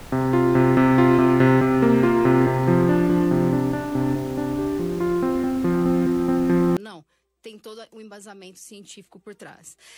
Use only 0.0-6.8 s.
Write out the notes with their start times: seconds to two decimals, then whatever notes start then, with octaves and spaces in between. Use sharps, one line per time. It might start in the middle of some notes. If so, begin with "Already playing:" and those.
0.12 C3
0.33 F4
0.55 C3
0.77 C3
0.98 F4
1.19 C3
1.40 C3
1.61 C3
1.82 A#3
2.03 F4
2.25 C3
2.47 C3
2.68 F3
2.89 D4
3.09 F3
3.31 C3
3.53 D4
3.73 D4
3.95 C3
4.15 C3
4.38 D4
4.58 G4
4.79 F3
5.00 F4
5.22 C4
5.44 C4
5.64 F3
5.86 C4
6.06 F3
6.28 C4
6.49 F3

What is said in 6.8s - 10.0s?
Não tem todo o embasamento científico por trás.